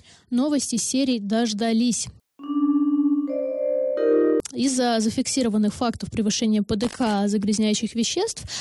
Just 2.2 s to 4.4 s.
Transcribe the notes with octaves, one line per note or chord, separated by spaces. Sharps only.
C#4 D4
C5 D5 D#5
D#4 F4 G4 A#4 D#5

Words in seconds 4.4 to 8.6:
Из-за зафиксированных фактов превышения ПДК загрязняющих веществ